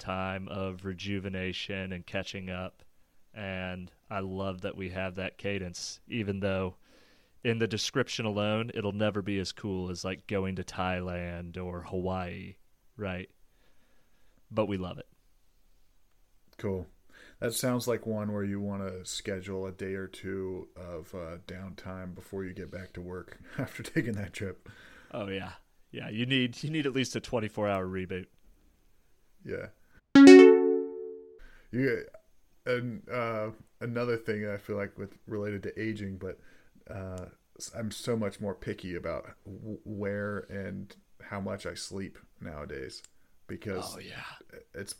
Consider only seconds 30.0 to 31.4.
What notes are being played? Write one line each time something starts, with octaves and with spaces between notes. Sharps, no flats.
C#4
F#4
A4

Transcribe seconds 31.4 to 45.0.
you and uh, another thing I feel like with related to aging, but uh, I'm so much more picky about where and how much I sleep nowadays because oh, yeah. it's